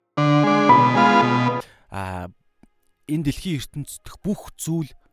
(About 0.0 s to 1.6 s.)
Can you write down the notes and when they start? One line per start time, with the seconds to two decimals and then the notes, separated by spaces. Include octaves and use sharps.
0.17 D3
0.44 G#3 D4
0.69 B2 B5
0.95 G#3 B3 F4
1.22 B2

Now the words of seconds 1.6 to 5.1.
а энэ дэлхийн ертөнцийн бүх зүйл